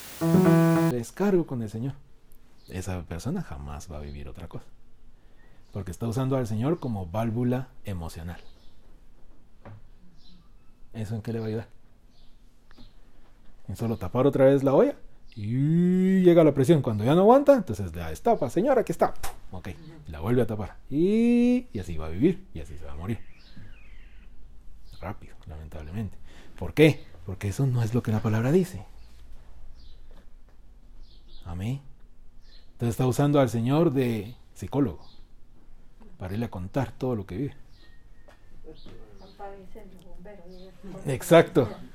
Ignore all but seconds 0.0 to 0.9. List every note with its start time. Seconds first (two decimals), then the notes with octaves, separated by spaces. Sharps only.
0.21 E3
0.34 F#3
0.45 E3
0.76 E3